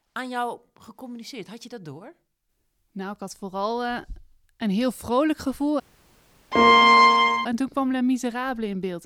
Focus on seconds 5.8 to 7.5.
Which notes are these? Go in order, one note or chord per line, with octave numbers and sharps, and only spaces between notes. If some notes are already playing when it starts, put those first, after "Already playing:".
A#3 C6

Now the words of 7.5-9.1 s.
En toen kwam Les Miserables in beeld.